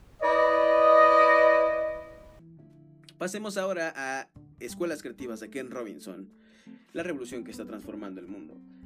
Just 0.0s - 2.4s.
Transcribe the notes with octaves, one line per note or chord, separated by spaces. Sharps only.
E4 B4 D5 D#5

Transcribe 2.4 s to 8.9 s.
Pasemos ahora a Escuelas Creativas de Ken Robinson, la revolución que está transformando el mundo.